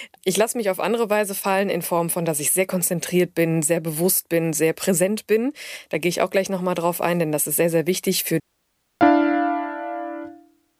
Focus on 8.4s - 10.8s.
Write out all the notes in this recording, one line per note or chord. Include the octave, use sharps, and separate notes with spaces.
D4 E4 F5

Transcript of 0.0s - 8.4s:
ich lasse mich auf andere Weise fallen in Form von, dass ich sehr konzentriert bin, sehr bewusst bin, sehr präsent bin. Da gehe ich auch gleich nochmal drauf ein, denn das ist sehr, sehr wichtig für